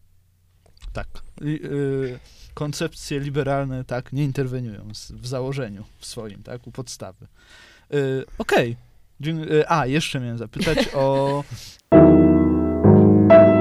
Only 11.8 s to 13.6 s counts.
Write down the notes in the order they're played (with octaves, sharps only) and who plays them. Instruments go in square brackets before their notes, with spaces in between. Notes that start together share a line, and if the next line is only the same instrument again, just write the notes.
[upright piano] E2 D#3 F#3 E5
G#2 D#3 F#3
E5